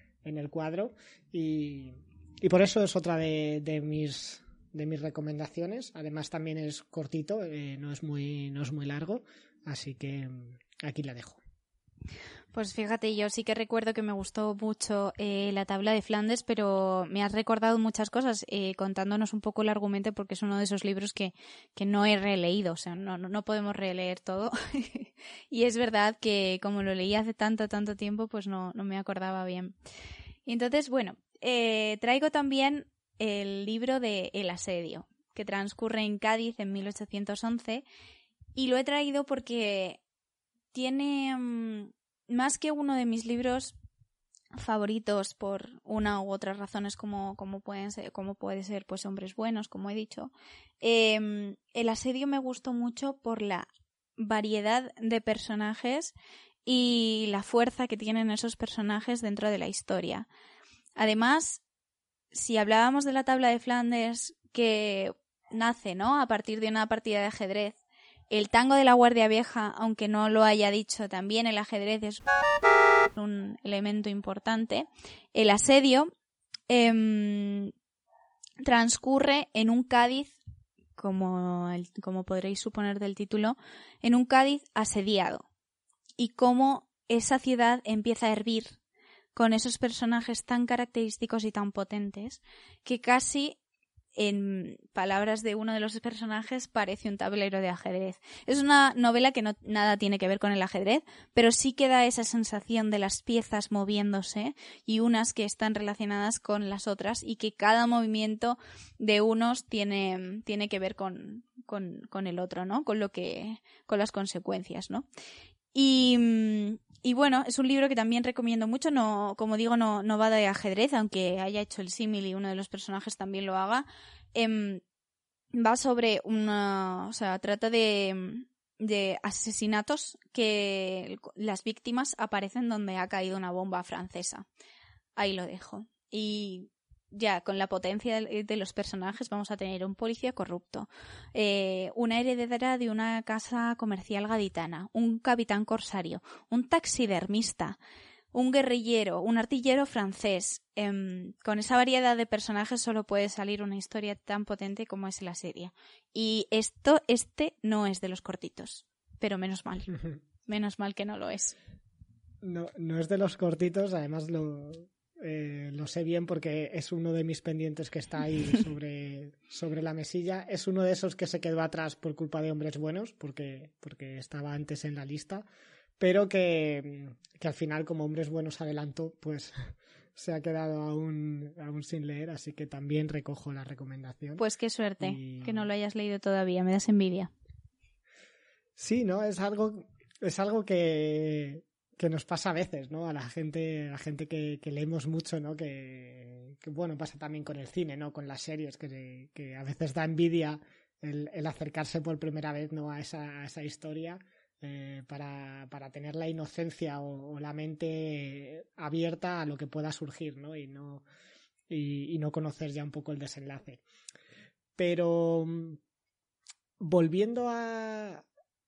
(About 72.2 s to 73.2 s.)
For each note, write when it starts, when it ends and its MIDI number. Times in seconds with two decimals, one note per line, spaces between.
72.27 72.41 73
72.27 72.41 78
72.27 72.41 80
72.42 72.57 74
72.42 72.57 82
72.63 73.05 67
72.63 73.05 68
72.63 73.05 70
72.63 73.05 76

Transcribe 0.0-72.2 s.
en el cuadro. Y, y por eso es otra de, mis de mis recomendaciones. Además también es cortito, eh, no es muy no es muy largo, así que mm, aquí la dejo. Pues fíjate, yo sí que recuerdo que me gustó mucho eh, la tabla de Flandes, pero me has recordado muchas cosas eh, contándonos un poco el argumento porque es uno de esos libros que, que no he releído, o sea, no, no, no podemos releer todo. y es verdad que como lo leí hace tanto, tanto tiempo, pues no, no me acordaba bien. Y entonces, bueno, eh, traigo también el libro de El asedio, que transcurre en Cádiz en 1811, y lo he traído porque tiene mm, más que uno de mis libros favoritos por una u otras razones como, como pueden ser, como puede ser pues hombres buenos, como he dicho. Em, el asedio me gustó mucho por la variedad de personajes y la fuerza que tienen esos personajes dentro de la historia. Además, si hablábamos de la tabla de Flandes que nace, ¿no? A partir de una partida de ajedrez. El tango de la Guardia Vieja, aunque no lo haya dicho también, el ajedrez es